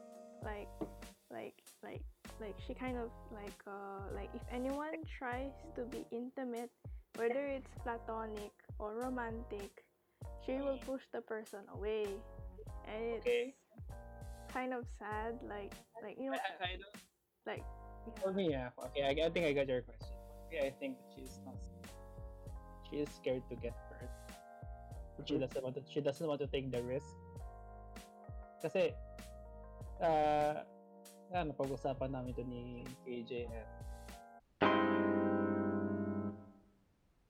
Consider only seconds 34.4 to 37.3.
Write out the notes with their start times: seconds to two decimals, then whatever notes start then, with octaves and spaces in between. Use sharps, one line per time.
34.62 G2 G#3 C4 D#4 E4 C6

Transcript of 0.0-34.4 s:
like like like like she kind of like uh like if anyone tries to be intimate, whether it's platonic or romantic, she will push the person away. And it's Okay. kind of sad, like like you know I, I, I don't, like for me, yeah. Okay, I, I think I got your question. Yeah, I think she's not. She is scared to get hurt. She doesn't want to. She doesn't want to take the risk. Kasi, uh, ano, pag-usapan namin to ni KJ and